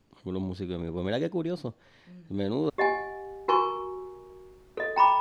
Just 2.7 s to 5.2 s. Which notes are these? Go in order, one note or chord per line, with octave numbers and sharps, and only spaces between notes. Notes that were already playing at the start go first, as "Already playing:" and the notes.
G4 D#5 F#5 G#5
F#4 A#4 G#5 A#5 C#6
A4 D#5
G5 A#5 B5 D6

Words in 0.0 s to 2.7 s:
algunos músicos en vivo. Pues mira qué curioso. Menudo,